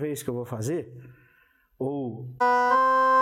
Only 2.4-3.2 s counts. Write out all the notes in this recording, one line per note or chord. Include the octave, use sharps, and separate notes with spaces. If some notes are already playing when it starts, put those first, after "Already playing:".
Already playing: B3 B4
C4 C5